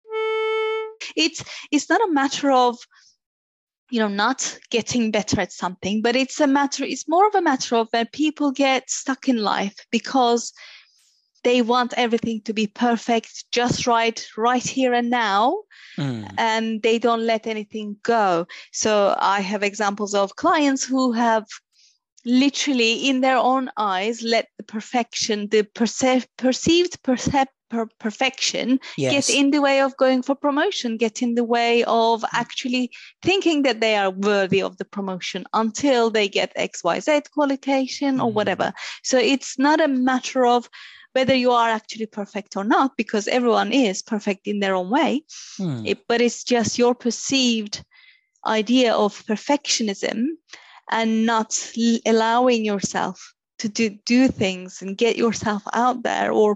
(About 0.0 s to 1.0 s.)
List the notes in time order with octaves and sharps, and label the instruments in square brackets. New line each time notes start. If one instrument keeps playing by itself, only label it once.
[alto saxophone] A4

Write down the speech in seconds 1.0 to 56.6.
it's it's not a matter of you know not getting better at something but it's a matter it's more of a matter of where people get stuck in life because they want everything to be perfect just right right here and now mm. and they don't let anything go so i have examples of clients who have literally in their own eyes let the perfection the perce- perceived percep- per- perfection yes. get in the way of going for promotion, get in the way of actually thinking that they are worthy of the promotion until they get XYZ qualification or mm. whatever. So it's not a matter of whether you are actually perfect or not, because everyone is perfect in their own way. Hmm. It, but it's just your perceived idea of perfectionism and not l- allowing yourself to do, do things and get yourself out there or